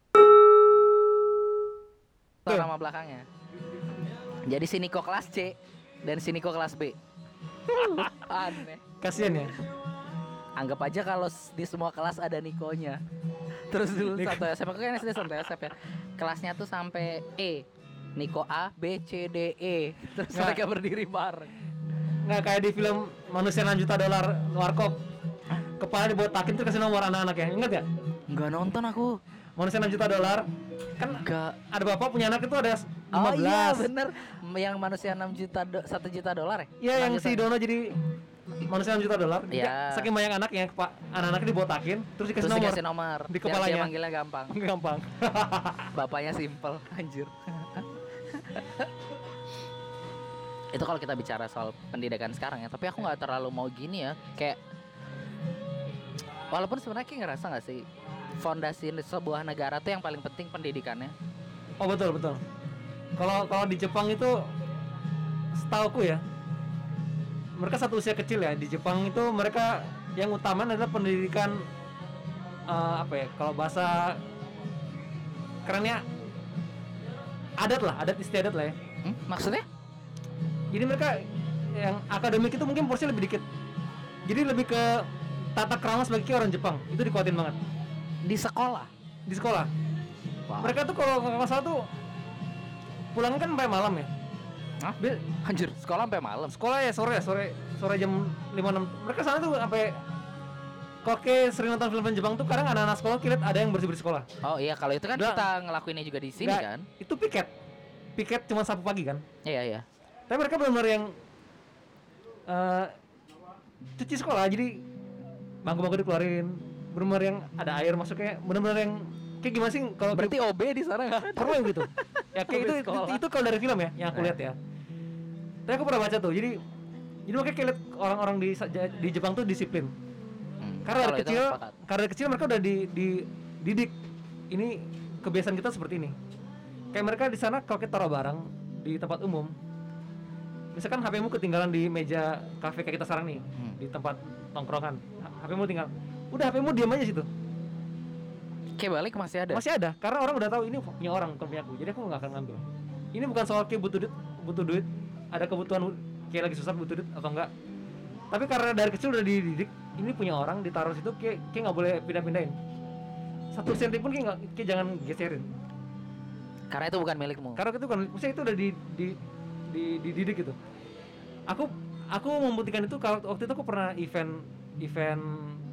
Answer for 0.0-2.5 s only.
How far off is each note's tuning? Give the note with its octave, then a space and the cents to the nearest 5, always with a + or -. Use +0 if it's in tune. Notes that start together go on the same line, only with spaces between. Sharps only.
G#4 +15 E6 +0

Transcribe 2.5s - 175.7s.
tahu nama belakangnya. Jadi si Niko kelas C dan si Niko kelas B. Aneh. Kasian ya Anggap aja kalau di semua kelas ada Nikonya. Terus dulu Niko. Yosep, aku kan SD Santo Yosep ya. Kelasnya tuh sampai E. Niko A, B, C, D, E. Terus Nggak. mereka berdiri bareng. nggak kayak di film manusia 6 juta dolar warkop kepala dibotakin tuh kasih nomor anak-anak ya ingat ya Nggak nonton aku. manusia 6 juta dolar kan Gak. ada bapak punya anak itu ada 15 Oh iya bener Yang manusia 6 juta do, 1 juta dolar ya? Iya yang 6 si juta. Dono jadi manusia 6 juta dolar. Dia Saking banyak anaknya, pak anak-anaknya dibotakin, terus dikasih Terus nomor. dikasih nomor Di kepalanya. Dia manggilnya gampang Gampang. Bapaknya simple Anjir Itu kalau kita bicara soal pendidikan sekarang ya Tapi aku nggak terlalu mau gini ya Kayak Walaupun sebenarnya kayak ngerasa nggak sih Fondasi sebuah negara tuh yang paling penting pendidikannya oh betul betul. Kalau kalau di Jepang itu setauku ya, mereka satu usia kecil ya di Jepang itu mereka yang utama adalah pendidikan eh, apa ya? Kalau bahasa kerennya adat lah, adat istiadat lah ya. hmm? Maksudnya? Jadi mereka yang akademik itu mungkin porsi lebih dikit. Jadi lebih ke tata krama sebagai orang Jepang itu dikuatin banget Di sekolah di sekolah. Wow. Mereka tuh kalau nggak salah tuh pulangnya kan sampai malam ya. Hah? Bi- Anjir sekolah sampai malam Sekolah ya sore ya sore sore jam 5 6. Mereka sana tuh sampai kayak sering nonton film-film Jepang tuh kadang anak-anak sekolah kita ada yang bersih-bersih sekolah. Oh iya kalau itu kan kita ngelakuinnya juga di sini Nggak, kan Itu piket. Piket cuma sapu pagi kan. Iya iya Tapi mereka benar-benar yang eh cuci sekolah jadi bangku-bangku dikeluarin benar-benar yang ada air masuknya benar-benar yang kayak gimana sih kalau Berarti OB di sana kan perlu yang gitu. Ya kayak itu, itu, itu kalau dari film ya yang aku Nah. lihat ya. Tapi aku pernah baca tuh. Jadi jadi makanya kayak lihat orang-orang di di Jepang tuh disiplin. Hmm, karena dari kecil karena dari kecil mereka udah di, di didik. Ini kebiasaan kita seperti ini. Kayak mereka di sana kalau kita taruh barang di tempat umum misalkan HP-mu ketinggalan di meja kafe kayak kita sekarang nih Hmm. di tempat tongkrongan. HP-mu tinggal udah HP-mu diam aja situ Kayak balik masih ada. Masih ada karena orang udah tahu ini punya orang bukan punya aku. Jadi aku nggak akan ngambil. Ini bukan soal kayak butuh duit butuh duit. Ada kebutuhan kayak lagi susah butuh duit atau enggak tapi karena dari kecil udah dididik ini punya orang ditaruh situ kayak kayak nggak boleh pindah-pindahin. Satu senti pun kayak kayak jangan geserin. Karena itu bukan milikmu. Karena itu kan maksudnya itu udah di di di dididik gitu. Aku aku membuktikan itu kalau waktu itu aku pernah event event